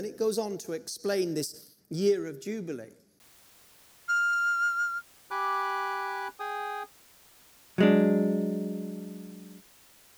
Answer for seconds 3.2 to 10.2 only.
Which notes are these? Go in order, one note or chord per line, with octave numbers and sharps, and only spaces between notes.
F6
G4 G#5 B5 D6 F#6
G#4 G5 G#5 D#6
F#3 G#3 D4